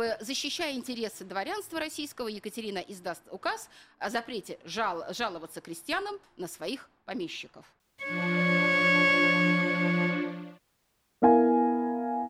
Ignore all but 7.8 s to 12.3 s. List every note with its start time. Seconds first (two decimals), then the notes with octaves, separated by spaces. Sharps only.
8.04 F3 D4 C#5
11.22 B3 E4 A#4 F5 G#5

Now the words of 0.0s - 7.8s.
бы защищая интересы дворянства российского, Екатерина издаст указ о запрете жал- жаловаться крестьянам на своих помещиков.